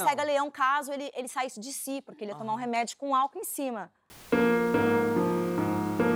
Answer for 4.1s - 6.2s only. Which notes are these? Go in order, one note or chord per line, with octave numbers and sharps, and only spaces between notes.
F3 A#3
G#2 A#3
F3
G#2
F3 A#3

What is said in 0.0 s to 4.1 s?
sossega-leão caso ele, ele saísse de si, porque ele ia tomar um remédio com álcool em cima.